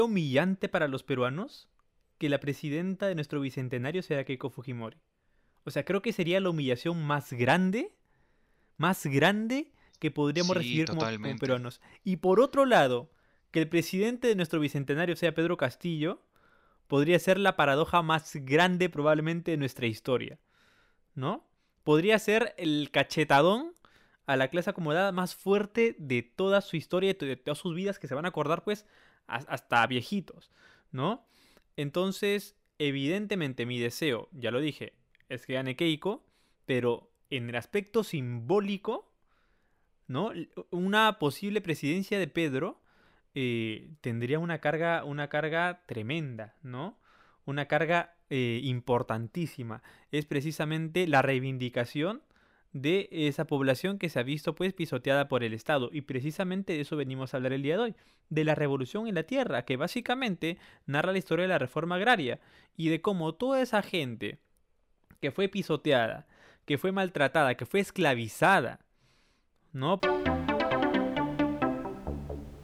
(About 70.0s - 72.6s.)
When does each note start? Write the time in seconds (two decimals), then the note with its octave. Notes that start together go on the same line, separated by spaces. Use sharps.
70.03 F#3 D4 F#4
70.26 E2 C4 E4
70.48 A3 D4
70.60 C4 E4
70.71 C3 C4 E4
70.82 D4 F#4
70.94 G3 C4 E4
71.16 D2 D4
71.39 D2 D4
71.62 C3 C4 E4
71.85 G3
72.07 D2
72.30 D2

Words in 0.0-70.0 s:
humillante para los peruanos que la presidenta de nuestro bicentenario sea Keiko Fujimori? O sea, creo que sería la humillación más grande, más grande que podríamos Sí, recibir como, como peruanos. Y por otro lado, que el presidente de nuestro bicentenario sea Pedro Castillo, podría ser la paradoja más grande probablemente de nuestra historia. ¿No? Podría ser el cachetadón a la clase acomodada más fuerte de toda su historia, de to- de todas sus vidas, que se van a acordar pues hasta viejitos, ¿no? Entonces, evidentemente mi deseo, ya lo dije, es que gane Keiko, pero en el aspecto simbólico, ¿no? Una posible presidencia de Pedro eh, tendría una carga, una carga tremenda, ¿no? Una carga eh, importantísima. Es precisamente la reivindicación de esa población que se ha visto pues pisoteada por el Estado. Y precisamente de eso venimos a hablar el día de hoy. De la revolución en la tierra, que básicamente narra la historia de la reforma agraria y de cómo toda esa gente que fue pisoteada, que fue maltratada, que fue esclavizada, ¿no?